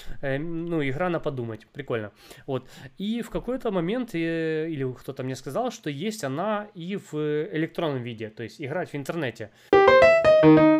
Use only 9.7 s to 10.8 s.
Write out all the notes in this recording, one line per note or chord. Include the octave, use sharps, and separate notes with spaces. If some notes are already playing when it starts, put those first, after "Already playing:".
G4
C5
E5
D#5
D#3
D#4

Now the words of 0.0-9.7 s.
э, ну, игра на подумать, прикольно, вот, и в какой-то момент, э, или кто-то мне сказал, что есть она и в электронном виде, то есть играть в интернете,